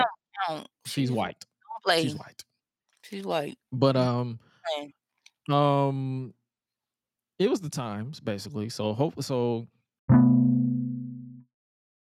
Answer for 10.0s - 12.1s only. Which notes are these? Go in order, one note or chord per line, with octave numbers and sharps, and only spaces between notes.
C3 A3 B3